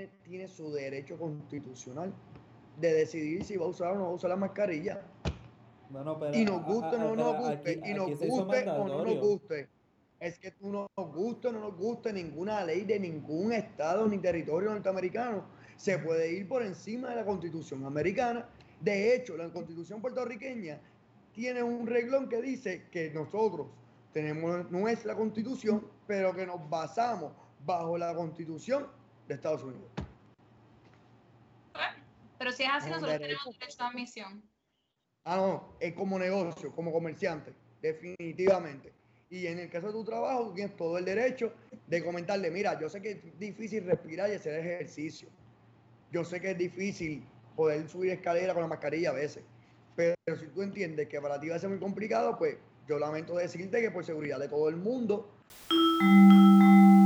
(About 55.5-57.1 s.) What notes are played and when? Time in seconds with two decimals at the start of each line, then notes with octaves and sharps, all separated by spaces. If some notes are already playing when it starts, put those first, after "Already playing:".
55.71 E4
56.00 G3
56.30 E4
56.61 G3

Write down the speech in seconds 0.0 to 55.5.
tiene, su derecho constitucional de decidir si va a usar o no va a usar la mascarilla. y nos guste o no nos guste, y nos guste o no nos guste. Es que tú no nos guste o no nos guste ninguna ley de ningún estado ni territorio norteamericano se puede ir por encima de la constitución americana. De hecho, la constitución puertorriqueña tiene un reglón que dice que nosotros tenemos nuestra constitución, pero que nos basamos bajo la constitución de Estados Unidos. Pero si es así, nosotros tenemos derecho a admisión. Ah, no, es como negocio, como comerciante, definitivamente. Y en el caso de tu trabajo, tú tienes todo el derecho de comentarle, mira, yo sé que es difícil respirar y hacer ejercicio. Yo sé que es difícil poder subir escalera con la mascarilla a veces. Pero si tú entiendes que para ti va a ser muy complicado, pues yo lamento decirte que por seguridad de todo el mundo